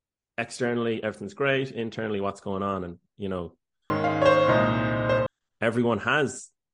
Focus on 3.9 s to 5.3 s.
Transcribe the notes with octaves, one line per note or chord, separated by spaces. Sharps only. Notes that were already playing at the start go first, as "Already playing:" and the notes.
Already playing: G#2 D#3 G#3 C#4 C6
F5
C#5
C5
C2 A#2 G#3 D#4
C5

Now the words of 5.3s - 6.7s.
everyone has